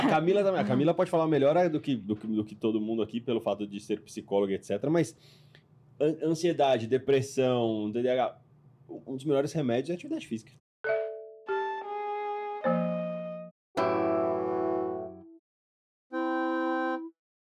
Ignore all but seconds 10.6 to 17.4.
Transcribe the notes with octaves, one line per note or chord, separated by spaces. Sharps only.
A4 D5 E5
G4 A5
G#4
F3 A#3 C5 D#5
F#2 A2 E3 E4 F#4 G4
C4 E4 G5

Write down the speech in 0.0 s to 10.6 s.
A Camila também. A Camila pode falar melhor do que, do que, do que todo mundo aqui, pelo fato de ser psicóloga, etc. Mas ansiedade, depressão, TDAH, um dos melhores remédios é a atividade física.